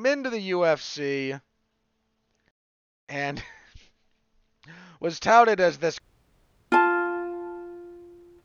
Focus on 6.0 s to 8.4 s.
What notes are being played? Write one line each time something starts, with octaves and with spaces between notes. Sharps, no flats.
F4 A5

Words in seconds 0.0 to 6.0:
into the UFC and was touted as this